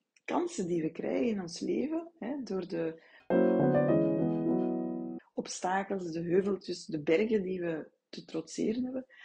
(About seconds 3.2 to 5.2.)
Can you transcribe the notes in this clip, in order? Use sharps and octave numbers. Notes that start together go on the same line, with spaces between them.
F#3 A#3 C#4 E4 C5
D3 F#3 B3 C5
D5
E3 G#3 C#4 E4 D#5
E3 G#3 B3
F#3 B3 E4